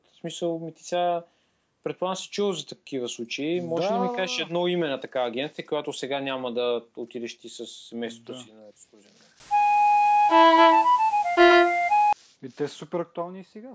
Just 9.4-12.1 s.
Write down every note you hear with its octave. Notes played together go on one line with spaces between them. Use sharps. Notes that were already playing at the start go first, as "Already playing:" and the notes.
G#5
E4 A5
B5
A5
A5
B5
A5
G#5
F5
F4 E5
F5
G#5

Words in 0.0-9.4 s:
В смисъл, ми ти сега предполагам си чул за такива случаи. Може да, да ми кажеш едно име на такава агенция, която сега няма да отидеш ти с семейството да. си на екскурзия.